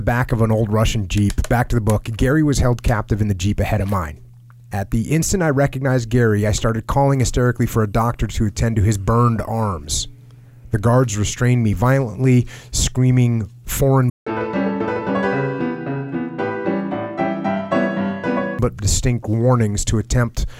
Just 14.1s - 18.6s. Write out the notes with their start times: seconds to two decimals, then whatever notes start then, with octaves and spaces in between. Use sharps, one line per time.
14.26 A2 A4
14.37 B4
14.41 A4
14.53 G3 C#4 G4
14.66 A4
14.80 A2 A4
14.88 B4
14.96 A4
15.06 G3 C#4 B4
15.15 C#5
15.23 G4 B4
15.33 C#3
15.59 E3 B3
15.86 C#3
16.12 E3 B3
16.38 A2 G4 B4
16.65 E3 G3 C#4
16.91 A2 D5 F#5
17.18 E3 G3 C#4 E5 G5
17.44 G2 E5 G5
17.71 E3 G3 B3 C#5 E5
17.97 G2
18.24 E3 G3 B3 B4
18.37 C#5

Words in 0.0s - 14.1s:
back of an old Russian Jeep. Back to the book. Gary was held captive in the Jeep ahead of mine. At the instant I recognized Gary, I started calling hysterically for a doctor to attend to his burned arms. The guards restrained me violently, screaming foreign